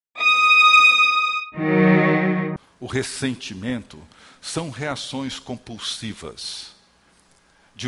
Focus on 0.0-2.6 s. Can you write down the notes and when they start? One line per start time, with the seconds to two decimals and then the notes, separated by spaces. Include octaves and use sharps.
0.21 D#6
1.56 D#3 F#3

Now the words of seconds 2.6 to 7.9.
o ressentimento são reações compulsivas de